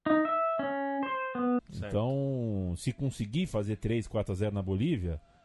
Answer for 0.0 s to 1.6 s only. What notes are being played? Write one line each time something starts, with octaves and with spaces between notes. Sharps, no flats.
D#4
E5
C#4
C5
B3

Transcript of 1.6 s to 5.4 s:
certo? Então, se conseguir fazer 3, 4 a 0 na Bolívia,